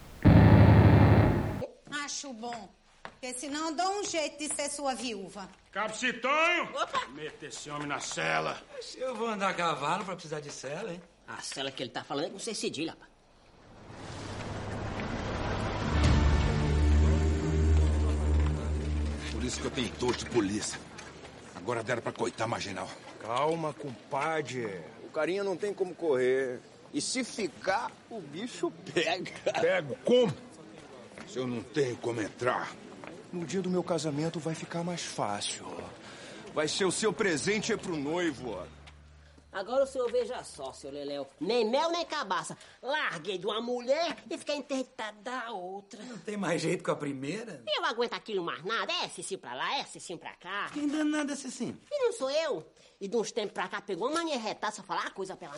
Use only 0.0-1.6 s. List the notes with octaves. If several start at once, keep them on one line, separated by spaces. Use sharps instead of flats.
A1 E2 G2 D3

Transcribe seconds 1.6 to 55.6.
Acho bom. Porque senão eu dou um jeito de ser sua viúva. Capcitonho! Meta esse homem na cela. Se eu vou andar a cavalo pra precisar de cela, hein? A cela que ele tá falando é com C cedilha, rapaz. Por isso que eu tenho dor de polícia. Agora deram pra coitar marginal. Calma, compadre. O carinha não tem como correr. E se ficar, o bicho pega. Pego como? Se eu não tenho como entrar. No dia do meu casamento vai ficar mais fácil. Vai ser o seu presente é pro noivo. ó. Agora o senhor veja só, seu Leléu. Nem mel, nem cabaça. Larguei de uma mulher e fiquei interditado da outra. Não tem mais jeito com a primeira? Eu aguento aquilo mais nada. É Cicinho pra lá, é Cicinho pra cá. Quem danada é Cicinho? E não sou eu. E de uns tempos pra cá pegou uma mania retada só falar a coisa pela